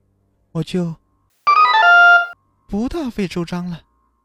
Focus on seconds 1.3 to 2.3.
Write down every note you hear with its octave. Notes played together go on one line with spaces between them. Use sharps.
D6
D#6
B5
A5
F5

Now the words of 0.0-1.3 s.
我就